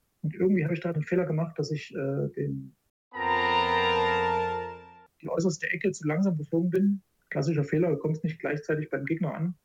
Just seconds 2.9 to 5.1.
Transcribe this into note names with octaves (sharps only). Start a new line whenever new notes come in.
F2 B3 C4 A#4 A5 A#5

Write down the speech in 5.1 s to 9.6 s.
die äußerste Ecke zu langsam geflogen bin. Klassischer Fehler, du kommst nicht gleichzeitig beim Gegner an.